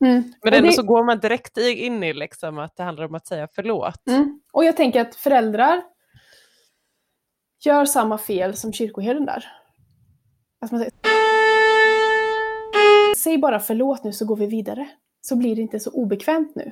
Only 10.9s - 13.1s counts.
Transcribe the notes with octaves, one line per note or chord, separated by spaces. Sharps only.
A4
G#4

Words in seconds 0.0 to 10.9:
Mm. Men ändå det... så går man direkt in i liksom att det handlar om att säga förlåt. Mm. Och jag tänker att föräldrar gör samma fel som kyrkoherden där. Att man säger,